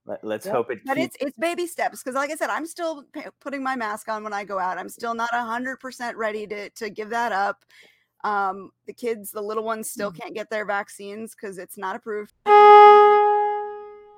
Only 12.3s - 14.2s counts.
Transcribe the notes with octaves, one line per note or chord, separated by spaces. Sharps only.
G#4